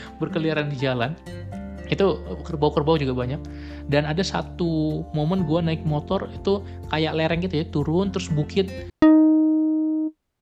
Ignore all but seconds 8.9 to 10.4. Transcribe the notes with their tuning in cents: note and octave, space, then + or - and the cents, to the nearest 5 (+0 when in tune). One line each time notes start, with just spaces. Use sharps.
D#4 +5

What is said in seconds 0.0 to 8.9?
berkeliaran di jalan. Itu kerbau-kerbau juga banyak. Dan ada satu momen gue naik motor itu kayak lereng gitu ya, turun terus bukit,